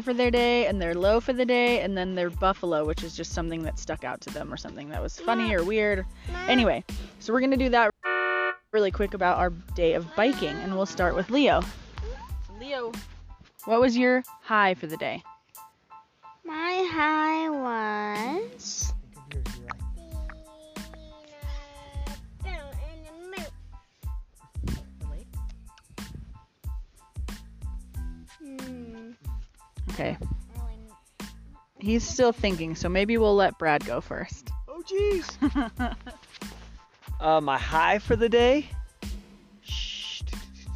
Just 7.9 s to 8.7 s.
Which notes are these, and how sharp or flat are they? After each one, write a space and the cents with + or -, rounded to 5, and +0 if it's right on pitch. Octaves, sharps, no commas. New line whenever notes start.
F#4 -15 A#4 -15 D5 +15